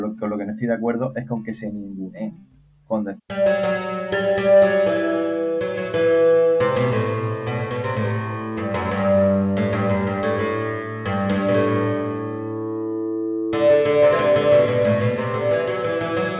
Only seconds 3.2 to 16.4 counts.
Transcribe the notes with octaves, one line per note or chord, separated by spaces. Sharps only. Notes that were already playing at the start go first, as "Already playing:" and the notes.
G3
F#3
F#3
G3
G3
F#3
E3
F#3
F#3
E3
C3
B2
A2
B2
A2
B2
C3
A2
G2
F#2
G2
A2
G2
F#2
G2
A2
A2
G2
G2
B2
A2
D3
D3
D3
C3
E3
D3
D3
B2
B2
A2
B2
C3
D3
E3
F#3
E3
E3
F#3